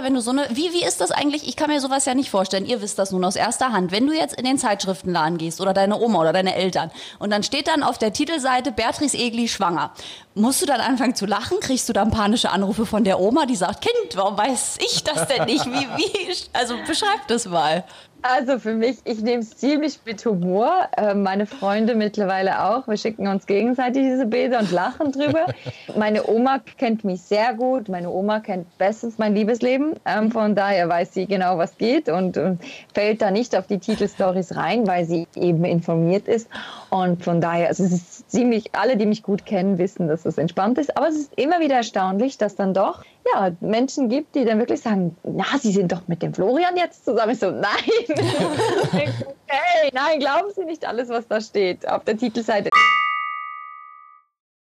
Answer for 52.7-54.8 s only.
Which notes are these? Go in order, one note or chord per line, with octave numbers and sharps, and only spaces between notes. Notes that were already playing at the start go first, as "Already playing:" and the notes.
D6 D#6 B6 C#7 F7